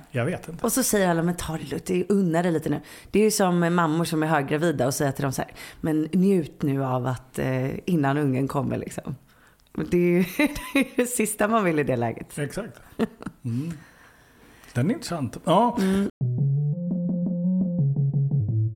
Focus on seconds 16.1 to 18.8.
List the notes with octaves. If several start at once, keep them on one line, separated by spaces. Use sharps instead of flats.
B2
C#3
D3
F3
F3
F3
F3
F#3
F3
C#3
C#3
C#3
C#3
G#2
A2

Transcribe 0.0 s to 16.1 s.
Jag vet inte. Och så säger alla, men ta det lugnt, unna dig lite nu. Det är ju som mammor som är höggravida och säger till dem så här, men njut nu av att eh, innan ungen kommer liksom. Det är ju det, är det sista man vill i det läget. Exakt. Mm. Den är intressant. Ja, Mm.